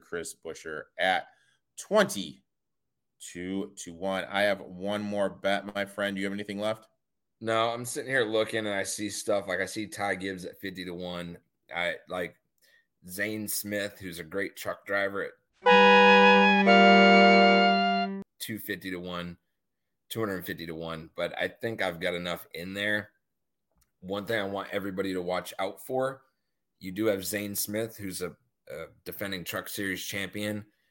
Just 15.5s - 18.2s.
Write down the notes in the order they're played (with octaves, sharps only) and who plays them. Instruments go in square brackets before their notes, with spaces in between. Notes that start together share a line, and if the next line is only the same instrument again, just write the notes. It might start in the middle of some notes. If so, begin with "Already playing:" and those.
[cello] G3 [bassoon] B4 [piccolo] G#5 [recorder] A#5
[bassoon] A#2 [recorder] F5 [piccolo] C#7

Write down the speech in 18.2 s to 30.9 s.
250 to 1, 250 to 1. But I think I've got enough in there. One thing I want everybody to watch out for you do have Zane Smith, who's a, a defending Truck Series champion.